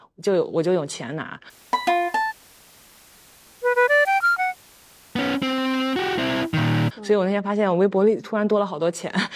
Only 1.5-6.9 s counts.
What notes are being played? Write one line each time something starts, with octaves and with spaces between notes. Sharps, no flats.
B5
F4
A5
B4
B4
D5
G5
F6
F#5
B3 C#4
C4
F#4 G4
C4 E4
A#2 D#3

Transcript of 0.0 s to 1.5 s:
就有我就有钱拿。